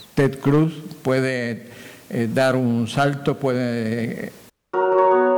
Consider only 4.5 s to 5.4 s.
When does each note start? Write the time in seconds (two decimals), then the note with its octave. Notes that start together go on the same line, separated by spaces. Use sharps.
4.73 F#3 A#4
4.92 F#3
4.98 C#5
5.11 B3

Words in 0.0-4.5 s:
Ted Cruz puede eh, dar un salto, puede